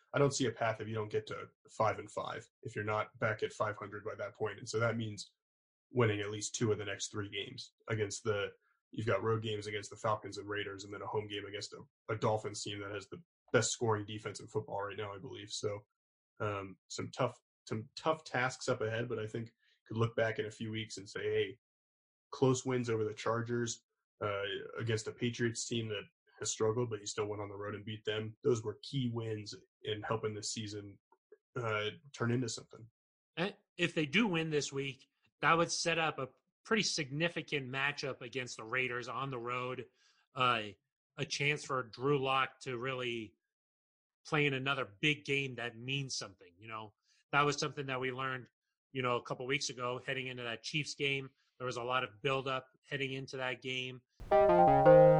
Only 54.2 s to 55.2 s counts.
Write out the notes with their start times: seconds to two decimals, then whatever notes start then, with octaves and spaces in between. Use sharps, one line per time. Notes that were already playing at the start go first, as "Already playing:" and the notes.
54.31 G3 D#5
54.49 F3
54.58 G5
54.67 C#3
54.85 D#3 C5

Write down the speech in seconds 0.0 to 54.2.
I don't see a path if you don't get to five and five. If you're not back at 500 by that point, and so that means winning at least two of the next three games against the. You've got road games against the Falcons and Raiders, and then a home game against a, a Dolphins team that has the best scoring defense in football right now, I believe. So, um, some tough some tough tasks up ahead, but I think could look back in a few weeks and say, hey, close wins over the Chargers uh, against a Patriots team that has struggled, but you still went on the road and beat them. Those were key wins in helping this season uh, turn into something. And if they do win this week, that would set up a pretty significant matchup against the Raiders on the road. Uh, a chance for Drew Lock to really play in another big game that means something. You know, that was something that we learned, you know, a couple weeks ago heading into that Chiefs game. There was a lot of buildup heading into that game.